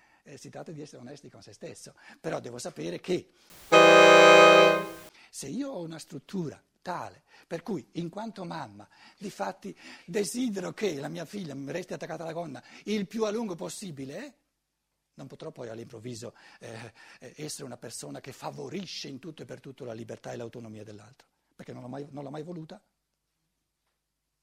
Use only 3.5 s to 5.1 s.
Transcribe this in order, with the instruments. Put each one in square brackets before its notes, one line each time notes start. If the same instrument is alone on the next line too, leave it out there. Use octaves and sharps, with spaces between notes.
[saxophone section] E3 G3 G#4 C5 D#5